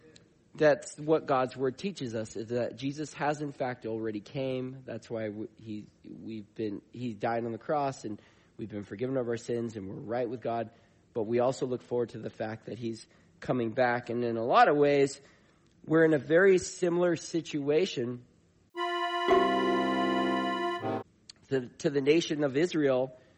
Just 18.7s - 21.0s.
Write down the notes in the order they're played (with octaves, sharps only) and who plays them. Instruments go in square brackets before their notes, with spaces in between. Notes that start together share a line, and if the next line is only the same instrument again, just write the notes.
[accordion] F4 B5
[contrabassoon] C2 [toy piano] F#4 G4 F5
[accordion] A2 C3 D#3